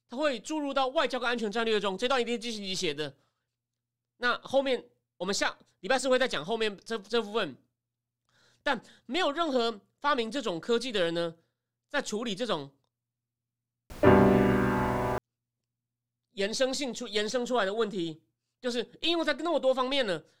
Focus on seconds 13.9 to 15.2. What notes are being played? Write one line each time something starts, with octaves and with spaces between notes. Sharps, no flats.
C2 B2 G3 D4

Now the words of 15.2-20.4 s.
延伸性出延伸出来的问题，就是应用在那么多方面呢。